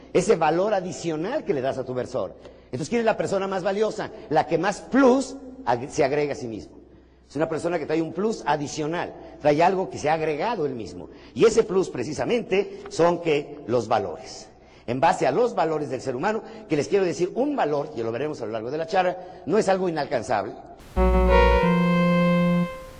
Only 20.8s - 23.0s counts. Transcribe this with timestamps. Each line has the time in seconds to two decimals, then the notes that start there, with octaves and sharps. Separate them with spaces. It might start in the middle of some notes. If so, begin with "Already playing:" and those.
20.97 A#1 F#3
21.27 A#4 B4 C#5
21.63 F3 C5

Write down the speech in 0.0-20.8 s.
Ese valor adicional que le das a tu persona. Entonces, ¿quién es la persona más valiosa? La que más plus se agrega a sí mismo. Es una persona que trae un plus adicional, trae algo que se ha agregado él mismo. Y ese plus precisamente son que los valores. En base a los valores del ser humano, que les quiero decir, un valor, y lo veremos a lo largo de la charla, no es algo inalcanzable.